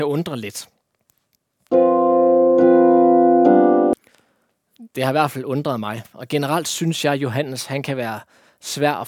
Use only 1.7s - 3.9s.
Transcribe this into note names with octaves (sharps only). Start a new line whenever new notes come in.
F3 C4 F4 B4
F3 C4 F4 B4
G3 B3 D4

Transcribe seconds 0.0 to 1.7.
undre lidt.